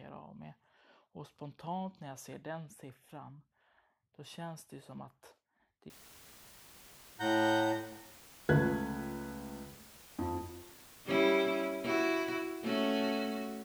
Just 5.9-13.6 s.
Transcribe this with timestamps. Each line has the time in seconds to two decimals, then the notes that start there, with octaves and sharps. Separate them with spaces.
7.20 A2 F#5 A#5 G6
8.49 C#2 F3 A3 B4 F#6 G#6
10.19 F2
11.06 G3 C#4 E4
11.84 E4 F#4
12.63 A3 C#4 F#4